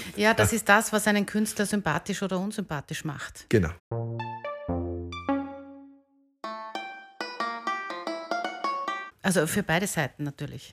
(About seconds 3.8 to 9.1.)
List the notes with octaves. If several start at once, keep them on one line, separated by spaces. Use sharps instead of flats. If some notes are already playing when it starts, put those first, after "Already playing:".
A#2
A5
D5
F2
D6
C#4
A3
G5
B4
A#3
G4
F3
E4
F5
F#5
C#5
G4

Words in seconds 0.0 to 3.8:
Ja, das ist das, was einen Künstler sympathisch oder unsympathisch macht. Genau.